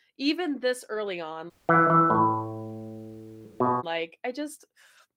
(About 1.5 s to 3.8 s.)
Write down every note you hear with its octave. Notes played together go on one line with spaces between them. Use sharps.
E3
E3
A2
B2